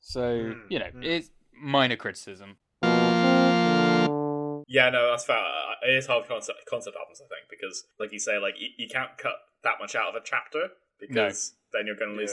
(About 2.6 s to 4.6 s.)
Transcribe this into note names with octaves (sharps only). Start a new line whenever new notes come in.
B2 F3 A#3 F5
C4
D3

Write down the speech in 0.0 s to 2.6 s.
So, you know, it's minor criticism.